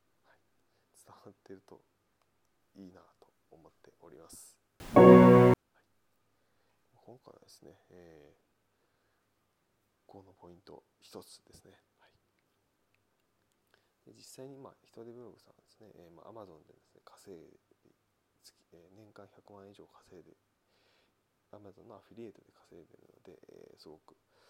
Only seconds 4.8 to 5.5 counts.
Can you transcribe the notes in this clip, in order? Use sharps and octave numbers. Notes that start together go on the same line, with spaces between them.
B2 F#3 B3 F#4 C#5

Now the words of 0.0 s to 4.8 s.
はい、伝わってるといいなと思っております、